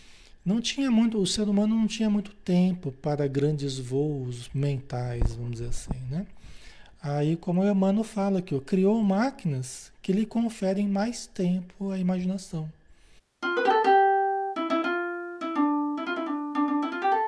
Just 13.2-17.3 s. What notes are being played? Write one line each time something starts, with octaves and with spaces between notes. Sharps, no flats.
F4
B4
G4
A4
G4
E4
E4
F4
E4
D4
E4
F4
E4
D4
D4
D4
E4
F4
G4
A4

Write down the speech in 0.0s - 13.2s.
Não tinha muito, o ser humano não tinha muito tempo para grandes voos mentais, vamos dizer assim, né? Aí, como o Emmanuel fala aqui, criou máquinas que lhe conferem mais tempo à imaginação.